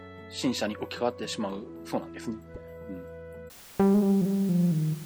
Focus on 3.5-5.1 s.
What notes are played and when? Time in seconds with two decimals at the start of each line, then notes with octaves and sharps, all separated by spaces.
3.80 G3
3.94 G#3
4.03 G3
4.21 F3
4.26 G3
4.49 F3
4.72 D#3